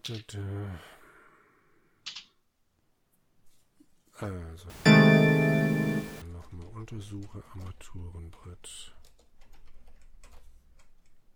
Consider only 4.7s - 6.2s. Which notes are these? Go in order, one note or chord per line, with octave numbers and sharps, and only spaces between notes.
C3 D#3 G#3 A3 A6 D7